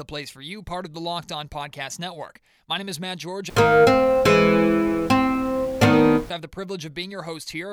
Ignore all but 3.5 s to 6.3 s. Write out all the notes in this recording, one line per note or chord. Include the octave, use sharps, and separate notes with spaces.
D#3 A#3
C4
E3 G#3
C4
D#3 B3 D4